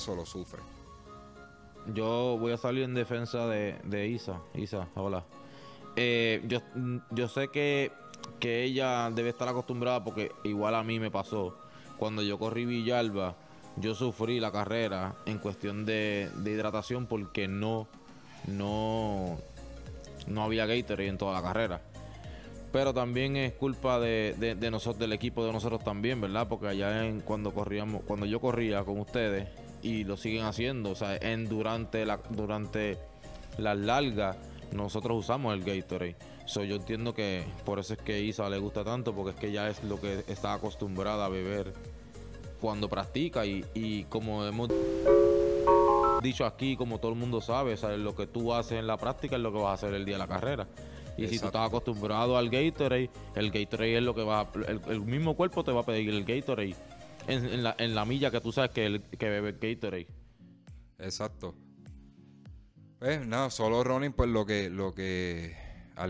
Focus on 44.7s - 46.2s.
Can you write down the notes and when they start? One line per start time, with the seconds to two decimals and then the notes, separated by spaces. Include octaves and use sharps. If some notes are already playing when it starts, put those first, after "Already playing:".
Already playing: E4 G4 C5
45.06 F4 G#4 C#5
45.67 F4 G#4 C#5 A#5 C#6
45.88 G#5 C6
46.03 E6